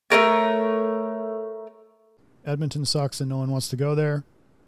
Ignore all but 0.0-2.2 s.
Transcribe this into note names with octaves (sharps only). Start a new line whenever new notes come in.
A3 C#4 A#4 C#5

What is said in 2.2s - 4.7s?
Edmonton sucks and no one wants to go there,